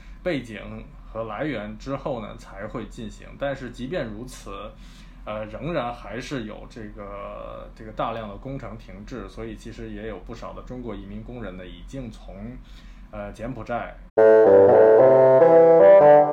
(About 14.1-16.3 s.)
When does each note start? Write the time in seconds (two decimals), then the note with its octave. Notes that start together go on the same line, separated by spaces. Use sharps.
14.17 A2
14.46 G2
14.67 B2
14.73 A2
14.99 C3
15.40 E3
15.80 G3
16.00 D3